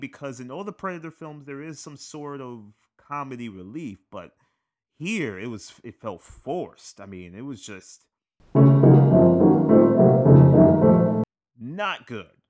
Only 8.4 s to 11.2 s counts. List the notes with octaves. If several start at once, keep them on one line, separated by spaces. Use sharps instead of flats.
C#3 A3 C#4
C#3 F#3 A#3 D#4
F#2 F3 C4
D#3 F#3 A#3 C#4
A#2 A3 C4 D#4
C3 F#3 A#3
F2 C#3 A3 D#4
F#2 D#3 A#3 D#4
A#2 F3 A3